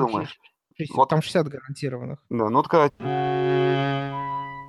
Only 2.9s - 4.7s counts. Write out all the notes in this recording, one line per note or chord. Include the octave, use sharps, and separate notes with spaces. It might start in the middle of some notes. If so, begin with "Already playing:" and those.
C#3 F#4
B5